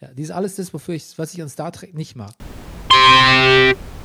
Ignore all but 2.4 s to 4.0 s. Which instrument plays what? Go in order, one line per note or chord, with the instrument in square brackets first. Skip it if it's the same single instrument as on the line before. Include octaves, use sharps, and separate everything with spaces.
[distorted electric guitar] G4 C6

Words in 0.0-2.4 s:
Ja, die ist alles das, wofür ich, was ich an Star Trek nicht mag.